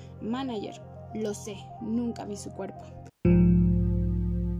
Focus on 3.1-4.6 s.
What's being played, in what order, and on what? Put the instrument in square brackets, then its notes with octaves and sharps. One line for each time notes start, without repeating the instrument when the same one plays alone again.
[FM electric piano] B1 G#2 F3